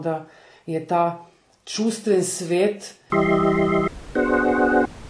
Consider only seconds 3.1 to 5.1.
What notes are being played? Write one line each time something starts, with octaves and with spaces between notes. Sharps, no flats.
E3 G3 G4 D#5 E5 C6
B3 D4 F#4 G#4 C5 F#5